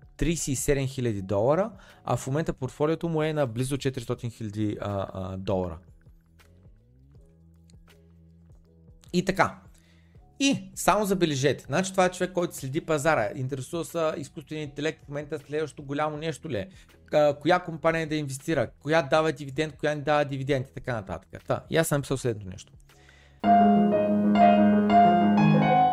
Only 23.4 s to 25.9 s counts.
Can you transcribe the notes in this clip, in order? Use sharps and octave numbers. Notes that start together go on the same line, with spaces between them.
G#2 F5
G#3
F3
G#2 D#5
G#2
G#2
F5
G#2 D#5
G#2
G#3
G#2 F5
F3
G#2
D#3 G#5
C4
F#5
C4